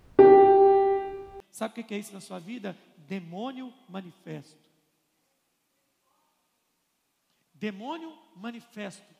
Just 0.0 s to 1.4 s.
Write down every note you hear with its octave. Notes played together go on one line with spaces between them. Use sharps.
G4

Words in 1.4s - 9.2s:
Sabe o que é isso na sua vida? Demônio manifesto. Demônio manifesto